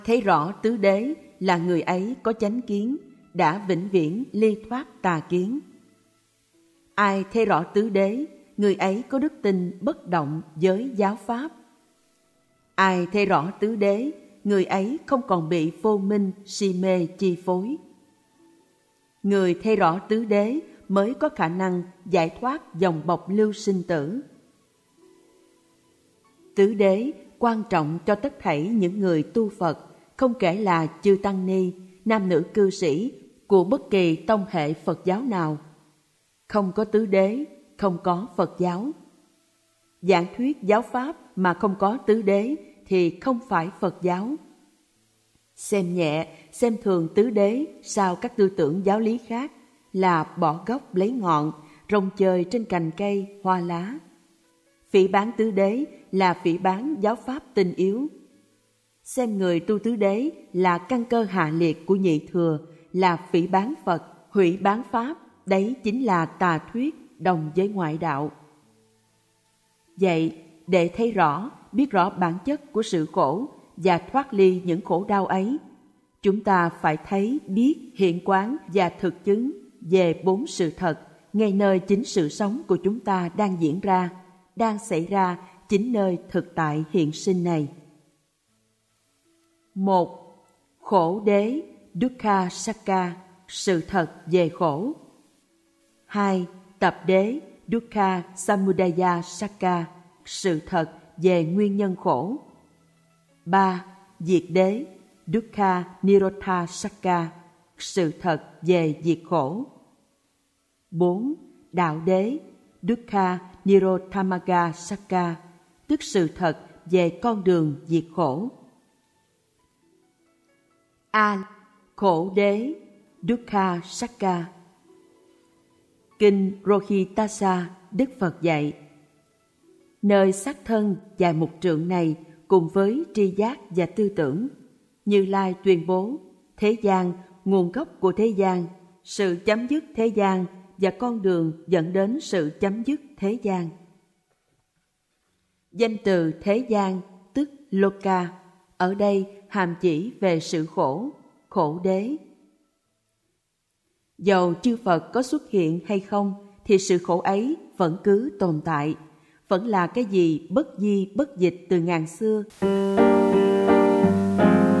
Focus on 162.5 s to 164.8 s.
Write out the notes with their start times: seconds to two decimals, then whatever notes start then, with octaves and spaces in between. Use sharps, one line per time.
162.62 G3
162.97 A#3 D4 G4
163.33 G3
163.68 A#3 D4 G4
164.03 G2
164.38 F3 G#3 C4